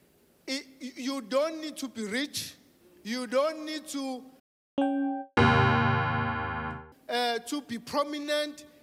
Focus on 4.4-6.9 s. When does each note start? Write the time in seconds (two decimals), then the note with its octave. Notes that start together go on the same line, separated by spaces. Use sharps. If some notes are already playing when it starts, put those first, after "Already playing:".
4.78 C#4 G5
5.37 D#2 G#2 C3